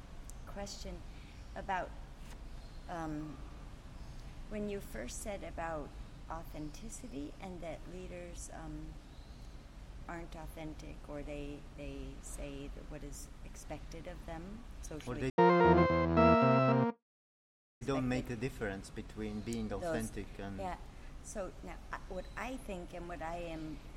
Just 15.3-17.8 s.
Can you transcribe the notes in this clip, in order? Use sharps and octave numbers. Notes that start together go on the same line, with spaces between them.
F3 A#4
C5
E2 A#4
C5
E2
A#3 E5
C3
A#3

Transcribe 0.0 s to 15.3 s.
question about um, when you first said about authenticity and that leaders um, aren't authentic or they they say that what is expected of them Or socially they